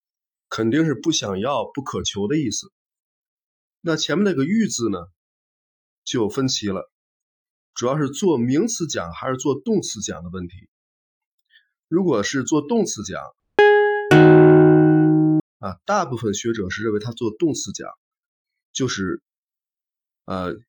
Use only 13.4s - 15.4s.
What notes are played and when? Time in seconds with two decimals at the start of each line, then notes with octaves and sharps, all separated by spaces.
13.59 G#4
14.11 D#3 F#4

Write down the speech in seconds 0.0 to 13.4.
肯定是不想要、不渴求的意思。那前面那个“欲”字呢，就分歧了，主要是做名词讲还是做动词讲的问题。如果是做动词讲